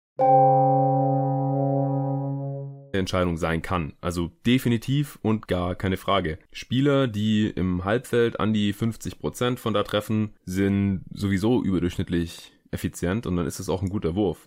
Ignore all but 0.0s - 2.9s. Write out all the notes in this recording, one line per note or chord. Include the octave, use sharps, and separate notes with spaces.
C#3 C5 G5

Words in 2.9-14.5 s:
Entscheidung sein kann. Also definitiv und gar keine Frage. Spieler, die im Halbfeld an die 50 Prozent von da treffen, sind sowieso überdurchschnittlich effizient und dann ist es auch ein guter Wurf.